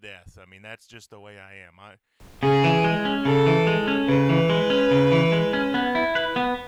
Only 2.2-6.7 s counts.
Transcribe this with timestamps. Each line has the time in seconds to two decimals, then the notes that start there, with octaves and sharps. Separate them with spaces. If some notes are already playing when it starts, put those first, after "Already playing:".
2.42 C#3 G#4
2.64 E3
2.84 G#3
3.05 C#4
3.25 C#3 A4
3.47 E3
3.67 G#3
3.88 C#4
4.08 C#3 B4
4.29 E3
4.50 G#3
4.70 C#4
4.91 C#3
5.12 E3
5.32 G#3
5.53 C#4
5.74 B3
5.95 E4
6.15 B4
6.36 B3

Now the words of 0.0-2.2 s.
death. I mean, that's just the way I am. I